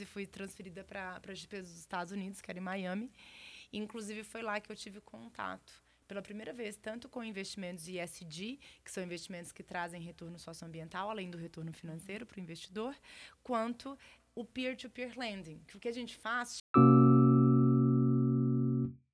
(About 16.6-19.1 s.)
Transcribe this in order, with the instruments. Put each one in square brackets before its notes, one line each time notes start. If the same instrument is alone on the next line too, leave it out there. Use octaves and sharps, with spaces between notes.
[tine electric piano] C3 A#3 C#4 F#4 D6 E6